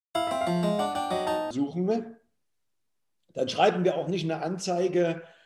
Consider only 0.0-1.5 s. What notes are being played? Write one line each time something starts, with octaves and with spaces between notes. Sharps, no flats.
E4 F5
C4 E5
F5
F3
G#3
D4 F#5
D4 G5
F#3 D#5
D#4 A5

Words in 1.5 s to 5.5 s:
suchen, dann schreiben wir auch nicht eine Anzeige,